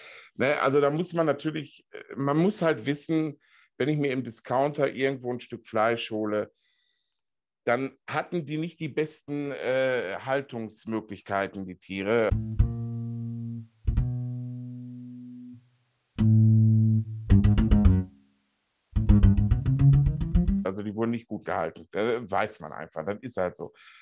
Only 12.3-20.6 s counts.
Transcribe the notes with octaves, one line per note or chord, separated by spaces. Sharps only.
A2
A#2
A#2
B2
A2
G2
G#2
A2
G#2
F#2
A2
G#2
G2
G#2
B2
C3
C#3
D3
D#3
E3
F3
G3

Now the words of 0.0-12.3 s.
ne, also da muss man natürlich, man muss halt wissen, wenn ich mir im Discounter irgendwo ein Stück Fleisch hole, dann hatten die nicht die besten äh, Haltungsmöglichkeiten, die Tiere.